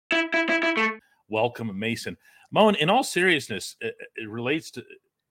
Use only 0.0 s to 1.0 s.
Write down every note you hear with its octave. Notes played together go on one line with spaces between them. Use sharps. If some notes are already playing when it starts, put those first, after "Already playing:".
E4
E4
E4
E4
A3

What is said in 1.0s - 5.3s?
Welcome, Mason. Moen, in all seriousness, it, it relates to